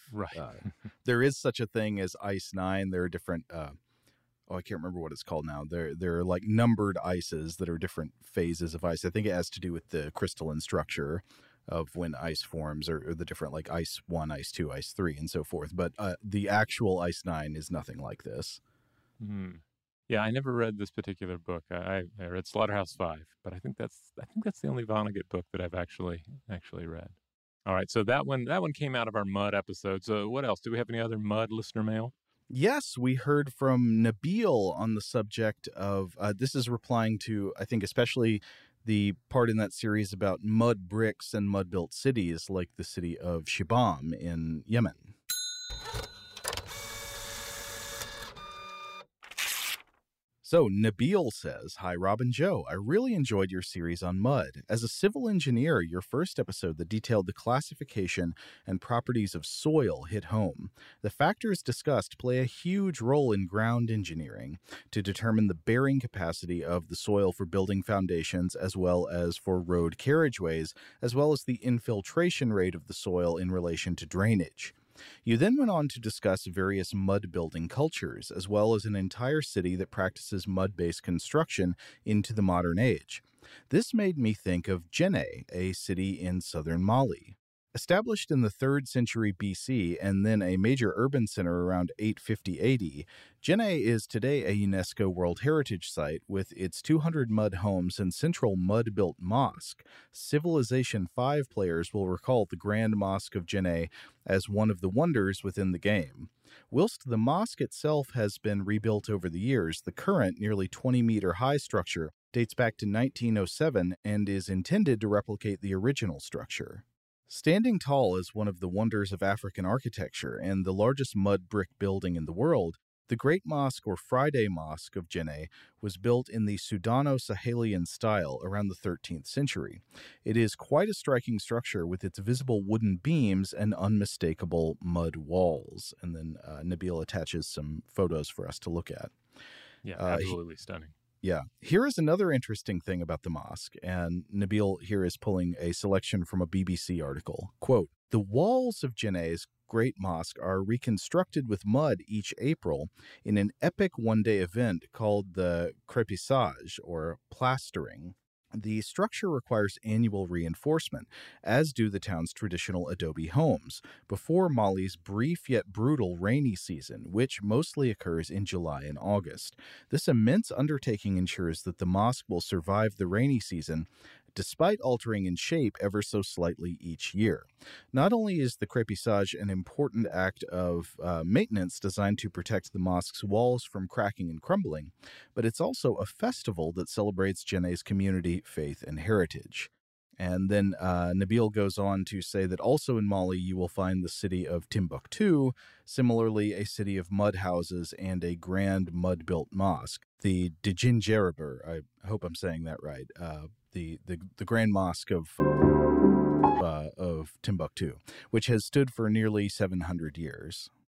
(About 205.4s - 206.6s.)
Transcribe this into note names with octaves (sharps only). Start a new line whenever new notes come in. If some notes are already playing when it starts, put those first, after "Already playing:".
Already playing: D2 D3 G3 C4 C5
D2
D3 G3 C4
G#5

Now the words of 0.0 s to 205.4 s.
Right. Uh, there is such a thing as Ice Nine. There are different. Uh, oh, I can't remember what it's called now. There, there are like numbered ices that are different phases of ice. I think it has to do with the crystalline structure of when ice forms, or, or the different like ice one, ice two, ice three, and so forth. But uh, the actual Ice Nine is nothing like this. Hmm. Yeah, I never read this particular book. I, I read Slaughterhouse Five, but I think that's I think that's the only Vonnegut book that I've actually actually read. All right, so that one that one came out of our Mud episode. So what else? Do we have any other Mud listener mail? Yes, we heard from Nabil on the subject of uh, this is replying to, I think, especially the part in that series about mud bricks and mud built cities like the city of Shibam in Yemen. So, Nabil says, Hi, Rob and Joe. I really enjoyed your series on mud. As a civil engineer, your first episode that detailed the classification and properties of soil hit home. The factors discussed play a huge role in ground engineering to determine the bearing capacity of the soil for building foundations as well as for road carriageways, as well as the infiltration rate of the soil in relation to drainage. You then went on to discuss various mud building cultures, as well as an entire city that practices mud based construction into the modern age. This made me think of Jenne, a city in southern Mali. Established in the 3rd century BC and then a major urban center around 850 AD, Jenne is today a UNESCO World Heritage Site with its 200 mud homes and central mud built mosque. Civilization 5 players will recall the Grand Mosque of Jenne as one of the wonders within the game. Whilst the mosque itself has been rebuilt over the years, the current nearly 20 meter high structure dates back to 1907 and is intended to replicate the original structure. Standing tall as one of the wonders of African architecture and the largest mud brick building in the world, the Great Mosque or Friday Mosque of Jenne was built in the Sudano Sahelian style around the 13th century. It is quite a striking structure with its visible wooden beams and unmistakable mud walls. And then uh, Nabil attaches some photos for us to look at. Yeah, Uh, he- absolutely stunning. Yeah. Here is another interesting thing about the mosque, and Nabil here is pulling a selection from a BBC article. Quote The walls of Jenne's Great Mosque are reconstructed with mud each April in an epic one day event called the crepissage, or plastering. The structure requires annual reinforcement, as do the town's traditional adobe homes, before Mali's brief yet brutal rainy season, which mostly occurs in July and August. This immense undertaking ensures that the mosque will survive the rainy season despite altering in shape ever so slightly each year. Not only is the crepissage an important act of uh, maintenance designed to protect the mosque's walls from cracking and crumbling, but it's also a festival that celebrates Jenne's community, faith, and heritage. And then uh, Nabil goes on to say that also in Mali, you will find the city of Timbuktu, similarly, a city of mud houses and a grand mud built mosque. The Djinguereber, I hope I'm saying that right, uh, the, the, the Grand Mosque of,